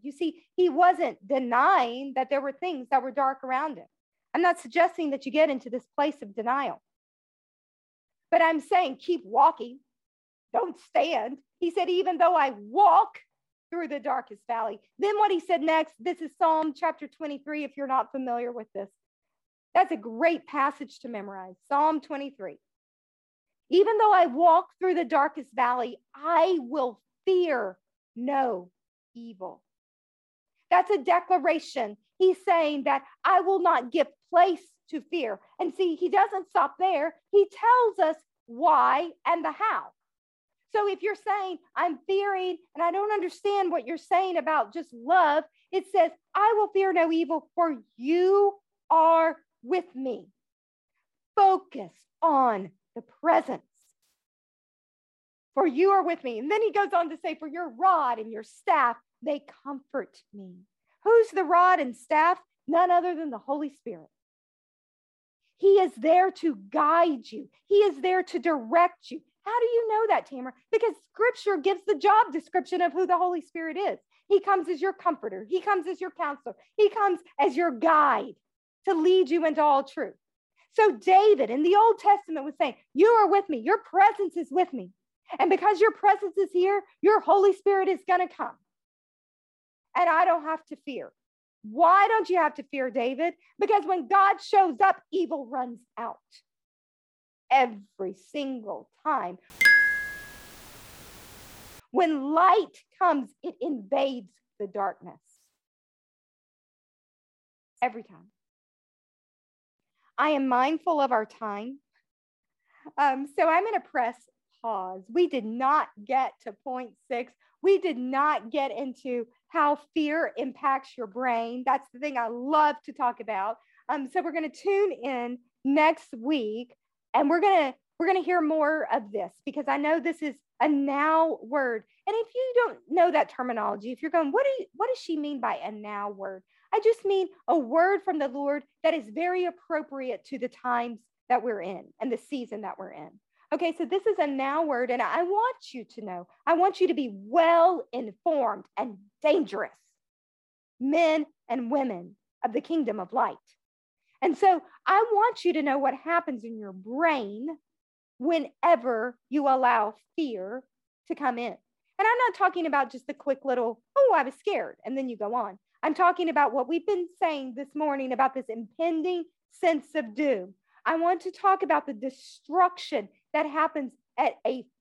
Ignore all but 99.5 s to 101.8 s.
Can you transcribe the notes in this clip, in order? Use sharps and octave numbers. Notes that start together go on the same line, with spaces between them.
G#6 C7